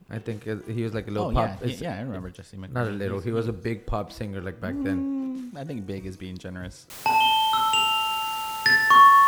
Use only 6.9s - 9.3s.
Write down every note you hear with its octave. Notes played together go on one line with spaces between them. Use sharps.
A5
G7
E6
F7
A6
C#6